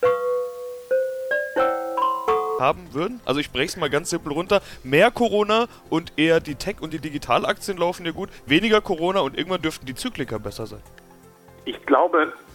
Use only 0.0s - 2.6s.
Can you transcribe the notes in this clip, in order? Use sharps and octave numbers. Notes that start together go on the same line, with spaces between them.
B4 F5 C#6 D#6
C5
D5
E4 C5 C#5 F#5 G5 E6
B5 C6
A4 F#5 A#5 C#6 D#6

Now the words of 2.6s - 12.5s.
haben würden? Also ich breche es mal ganz simpel runter. Mehr Corona und eher die Tech- und die Digitalaktien laufen ja gut. Weniger Corona und irgendwann dürften die Zykliker besser sein. Ich glaube,